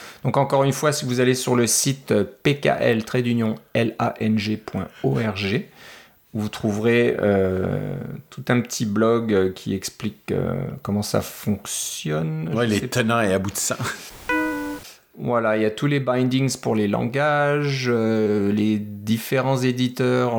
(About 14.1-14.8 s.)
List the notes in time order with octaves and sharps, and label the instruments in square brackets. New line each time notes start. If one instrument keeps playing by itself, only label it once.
[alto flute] D#4 [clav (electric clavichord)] B4
[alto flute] D4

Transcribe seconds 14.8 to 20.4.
Voilà, il y a tous les bindings pour les langages, euh, les différents éditeurs.